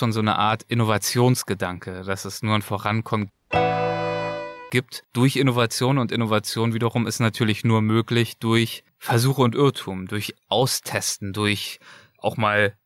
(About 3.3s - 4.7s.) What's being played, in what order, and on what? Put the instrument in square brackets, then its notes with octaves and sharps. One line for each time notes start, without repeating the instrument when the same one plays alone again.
[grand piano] A1 E3 E7 [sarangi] B4 [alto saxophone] D5 [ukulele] E5 F#5